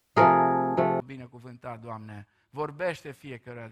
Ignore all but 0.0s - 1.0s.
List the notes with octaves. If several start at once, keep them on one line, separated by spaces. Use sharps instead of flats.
C3 F3 A3 G#4 A#4
C3 F3 A3